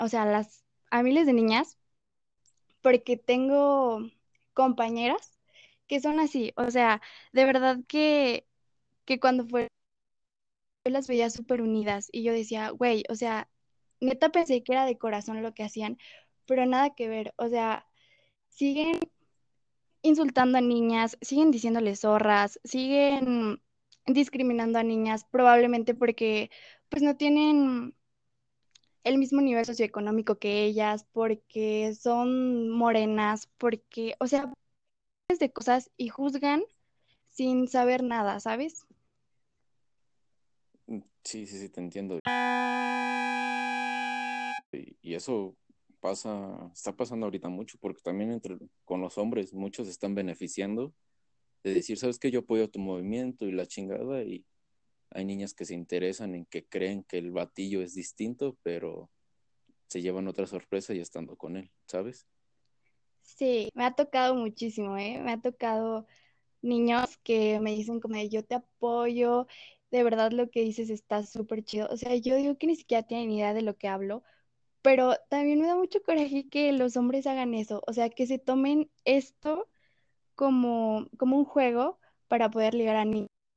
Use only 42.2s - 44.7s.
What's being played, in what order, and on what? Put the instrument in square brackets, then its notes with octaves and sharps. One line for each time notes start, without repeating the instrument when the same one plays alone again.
[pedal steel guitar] B3 [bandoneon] G5 G#5